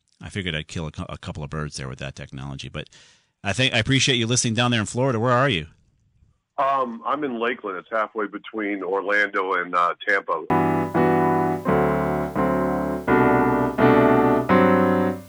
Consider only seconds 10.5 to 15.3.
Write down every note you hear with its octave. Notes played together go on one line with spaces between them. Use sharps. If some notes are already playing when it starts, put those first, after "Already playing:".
Already playing: G2 E3 B3 F#4
G2 E3 B3 F#4
D2 D3 F#3 C4
D2 D3 F#3 C4
C2 B2 A3 D4 F#4
C2 B2 A3 D4 F#4
G2 F#3 C4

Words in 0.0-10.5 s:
I figured I'd kill a, a couple of birds there with that technology. But I think I appreciate you listening down there in Florida. Where are you? Um, I'm in Lakeland. It's halfway between Orlando and uh, Tampa.